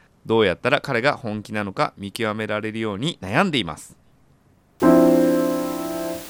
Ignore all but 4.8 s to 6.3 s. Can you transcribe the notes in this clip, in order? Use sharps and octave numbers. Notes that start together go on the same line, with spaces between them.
F3 C4 D4 E4